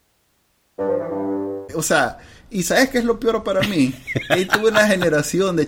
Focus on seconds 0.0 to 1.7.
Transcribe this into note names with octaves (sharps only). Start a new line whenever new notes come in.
G2
F3
E3
G2